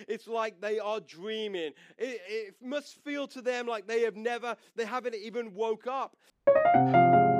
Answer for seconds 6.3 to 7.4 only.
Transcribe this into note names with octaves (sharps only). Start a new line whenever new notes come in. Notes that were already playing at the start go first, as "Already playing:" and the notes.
C#5
D#5
F5
C3 F#5
F3 F5
G#3 F5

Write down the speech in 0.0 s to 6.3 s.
It's like they are dreaming. It, it must feel to them like they have never, they haven't even woke up.